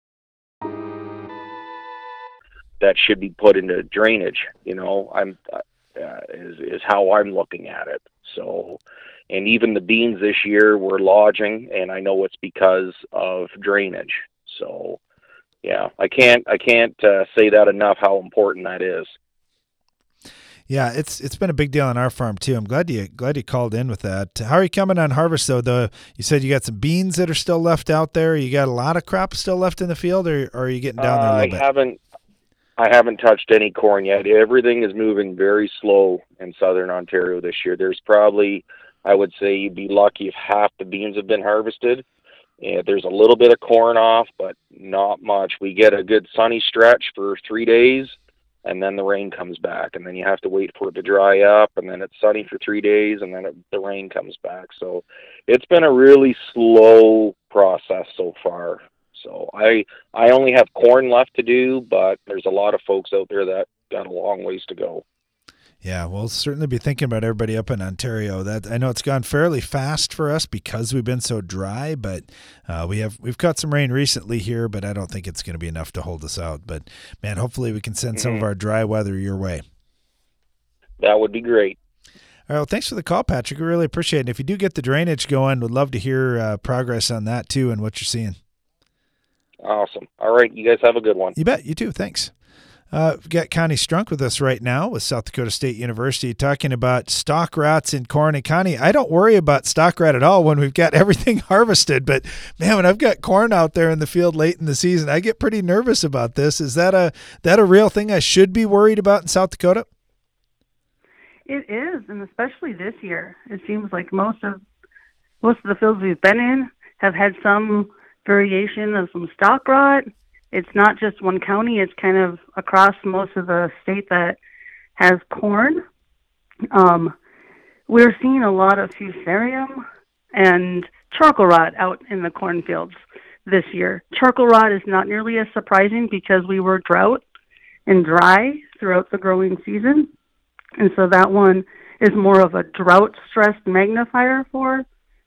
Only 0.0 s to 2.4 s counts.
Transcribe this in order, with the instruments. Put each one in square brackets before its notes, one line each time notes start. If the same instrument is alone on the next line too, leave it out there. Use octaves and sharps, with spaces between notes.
[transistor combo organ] G#2 G3 D#4 [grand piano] E4 G#4 A#5
[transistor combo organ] B4 A5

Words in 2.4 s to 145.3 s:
that should be put into drainage. You know, I'm, uh, is, is how I'm looking at it. So, and even the beans this year were lodging, and I know it's because of drainage. So, yeah, I can't I can't uh, say that enough how important that is. Yeah, it's it's been a big deal on our farm too. I'm glad you glad you called in with that. How are you coming on harvest though? The you said you got some beans that are still left out there. You got a lot of crops still left in the field, or, or are you getting down there a little I bit? haven't I haven't touched any corn yet. Everything is moving very slow in southern Ontario this year. There's probably I would say you'd be lucky if half the beans have been harvested. Yeah, there's a little bit of corn off, but not much. We get a good sunny stretch for three days, and then the rain comes back, and then you have to wait for it to dry up, and then it's sunny for three days, and then it, the rain comes back. So it's been a really slow process so far. So I I only have corn left to do, but there's a lot of folks out there that got a long ways to go. Yeah, we'll certainly be thinking about everybody up in Ontario. That I know it's gone fairly fast for us because we've been so dry, but uh, we have we've got some rain recently here, but I don't think it's going to be enough to hold us out. But man, hopefully we can send some of Mhm. our dry weather your way. That would be great. All right, well, thanks for the call, Patrick. We really appreciate it. And if you do get the drainage going, would love to hear uh, progress on that too and what you're seeing. Awesome. All right, you guys have a good one. You bet. You too. Thanks. Uh, we've got Connie Strunk with us right now with South Dakota State University talking about stalk rots in corn. And Connie, I don't worry about stalk rot at all when we've got everything harvested. But man, when I've got corn out there in the field late in the season, I get pretty nervous about this. Is that a that a real thing I should be worried about in South Dakota? It is, and especially this year, it seems like most of most of the fields we've been in have had some variation of some stalk rot. It's not just one county; it's kind of across most of the state that has corn. Um, we're seeing a lot of fusarium and charcoal rot out in the cornfields this year. Charcoal rot is not nearly as surprising because we were drought and dry throughout the growing season. And so that one is more of a drought stress magnifier for